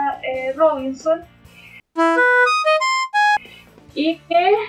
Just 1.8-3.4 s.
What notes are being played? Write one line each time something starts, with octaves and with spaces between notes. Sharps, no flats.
E4
B4
D#6
D#5
C6
G#5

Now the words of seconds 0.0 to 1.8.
eh, Robinson,